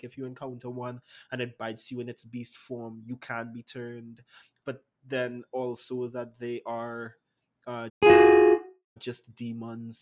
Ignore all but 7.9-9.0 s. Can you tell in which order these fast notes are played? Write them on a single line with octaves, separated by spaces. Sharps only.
G#4 F4 F#4